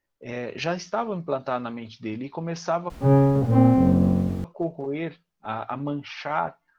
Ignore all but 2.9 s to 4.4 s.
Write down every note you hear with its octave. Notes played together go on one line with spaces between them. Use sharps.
C#3
A#2 C4
F#1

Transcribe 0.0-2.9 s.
é, já estava implantado na mente dele e começava